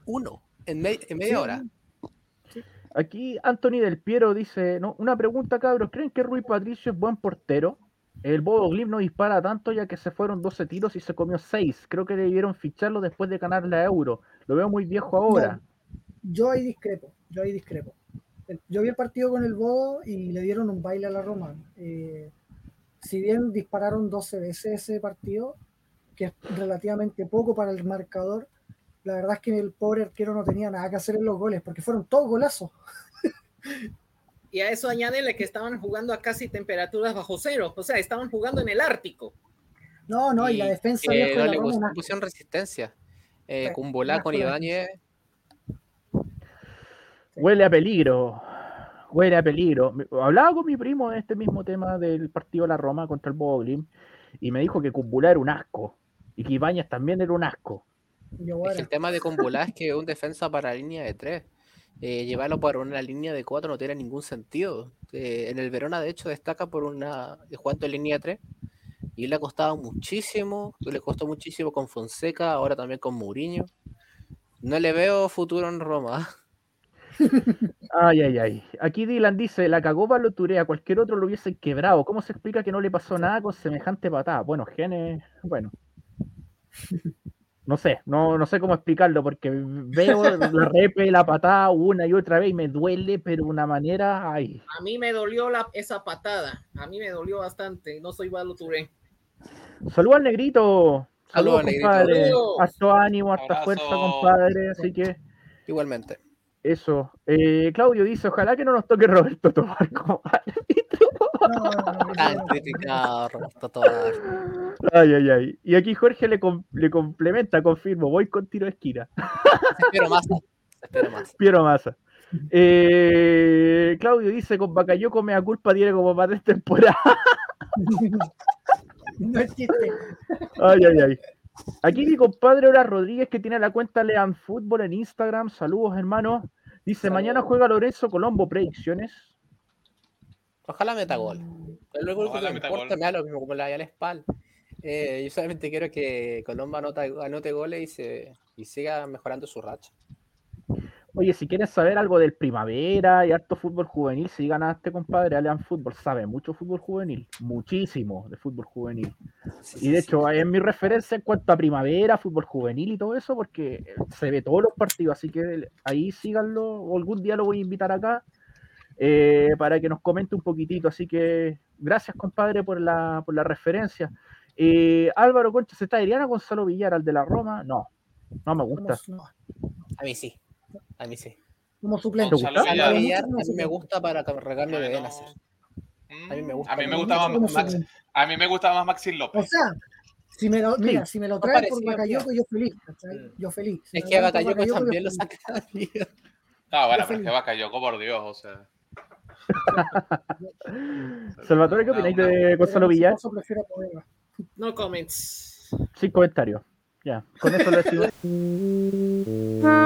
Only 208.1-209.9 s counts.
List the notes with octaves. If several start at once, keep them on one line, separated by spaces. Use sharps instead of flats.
F3
G3
G3
A2
D#4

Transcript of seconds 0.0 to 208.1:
Uno, en, me- en media Sí, hora. Aquí Anthony Del Piero dice, no, una pregunta cabros, ¿creen que Rui Patricio es buen portero? El Bodo Glim no dispara tanto ya que se fueron 12 tiros y se comió 6. Creo que debieron ficharlo después de ganar la Euro. Lo veo muy viejo ahora. Yo ahí discrepo, yo ahí discrepo. Yo vi el partido con el Bodo y le dieron un baile a la Roma. Eh, si bien dispararon 12 veces ese partido, que es relativamente poco para el marcador, la verdad es que el pobre arquero no tenía nada que hacer en los goles, porque fueron todos golazos. Y a eso añádele que estaban jugando a casi temperaturas bajo cero. O sea, estaban jugando en el Ártico. No, no, y, la defensa eh, no la le pusieron resistencia. Eh, Sí, Kumbulá una con Ibáñez. Huele a peligro. Huele a peligro. Hablaba con mi primo de este mismo tema del partido de la Roma contra el Bodo Glim y me dijo que Cumbula era un asco y que Ibáñez también era un asco. Es que el tema de Kumbulá es que es un defensa para la línea de tres. Eh, llevarlo para una línea de cuatro no tiene ningún sentido. Eh, en el Verona, de hecho, destaca por una jugando en línea de tres. Y le ha costado muchísimo. Le costó muchísimo con Fonseca, ahora también con Mourinho. No le veo futuro en Roma. Ay, ay, ay. Aquí Dylan dice, la cagó Baloturé, a cualquier otro lo hubiese quebrado. ¿Cómo se explica que no le pasó nada con semejante patada? Bueno, Genes, bueno. No sé, no, no sé cómo explicarlo, porque veo la repe, la patada una y otra vez y me duele, pero de una manera, ay. A mí me dolió la, esa patada. A mí me dolió bastante. No soy Balo Touré. Saludos al negrito. Saludos Saludos, al negrito. compadre. Saludos. Ánimo, Abrazo. fuerza, compadre. Así que Igualmente. Eso. Eh, Claudio dice, ojalá que no nos toque Roberto Tobar como árbitro. No, no, no, Tan no. criticado, Roberto Tobar. Ay, ay, ay. Y aquí Jorge le, com- le complementa, confirmo, voy con tiro de esquina. Espero más. Piero Massa. Eh, Claudio dice, con Bacayoco me da culpa, tiene como más de temporada. no existe. Ay, ay, ay. Aquí mi compadre Hora Rodríguez, que tiene la cuenta Lean Fútbol en Instagram. Saludos, hermano. Dice, mañana juega Lorenzo Colombo, predicciones. Ojalá meta gol. Es lo único que me meta importa, gol. me da lo mismo como la al espal. Eh, yo solamente quiero que Colombo anota, anote goles y, se, y siga mejorando su racha. Oye, si quieres saber algo del primavera y harto fútbol juvenil, sigan a este compadre, Alean Fútbol. Sabe mucho fútbol juvenil, muchísimo de fútbol juvenil. Sí, Y de sí. hecho, es mi referencia en cuanto a primavera, fútbol juvenil y todo eso, porque se ve todos los partidos. Así que ahí síganlo. o Algún día lo voy a invitar acá eh, para que nos comente un poquitito. Así que gracias, compadre, por la, por la referencia. Eh, Álvaro Concha, ¿se está Adriana Gonzalo Villar al de la Roma? No, no me gusta. No, A mí sí. A mí sí. como suplente. Gonzalo gusta? Villar. A Villar, a mí me gusta para mí de no. Benacer. Mm, A mí me gusta. A mí me gustaba más, Max- a mí me gustaba más Maxi O López. sea, si me lo, mira, si me lo trae por Bakayoko, yo feliz. ¿cachai? Mm. Yo feliz. Si Es que Bakayoko, también lo saca. No, bueno, pero es que Bakayoko, por Dios, o sea. Salvatore, ¿qué opináis de Gonzalo Villar? No comments. Sin comentarios. Ya, con eso lo decimos.